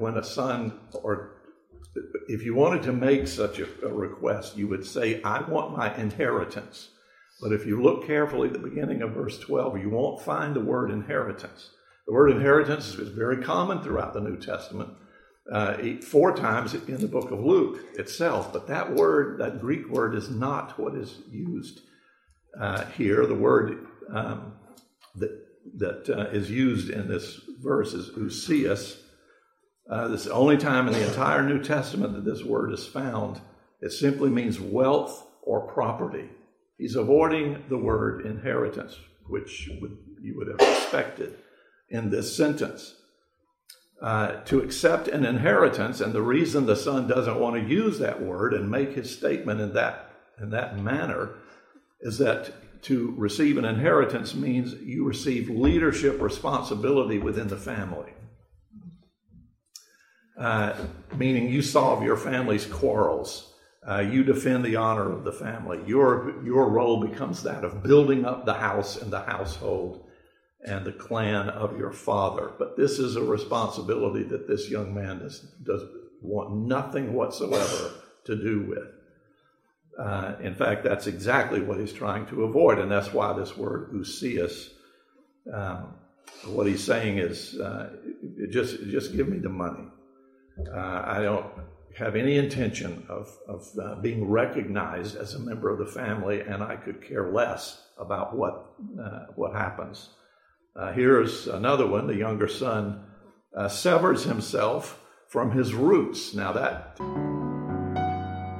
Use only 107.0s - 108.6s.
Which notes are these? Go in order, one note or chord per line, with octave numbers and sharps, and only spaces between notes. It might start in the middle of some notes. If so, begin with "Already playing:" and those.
Already playing: C#2 F#3 B5
D3
B3
F#2
D#3 F#5